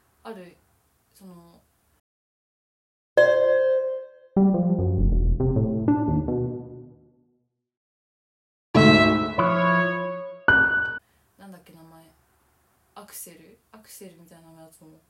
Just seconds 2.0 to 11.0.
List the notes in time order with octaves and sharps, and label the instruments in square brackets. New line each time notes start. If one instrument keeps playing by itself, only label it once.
[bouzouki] C5 [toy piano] D5
[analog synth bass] G3
F3
F#2
F1
E1
C3
A2
D4
D#2
B2
[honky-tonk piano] D2 G#2 A3 [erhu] E5
[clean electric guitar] F3 E4 B4 [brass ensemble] C#5
[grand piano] F#6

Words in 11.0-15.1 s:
なんだっけ名前アクセル？アクセルみたいな名前だと思う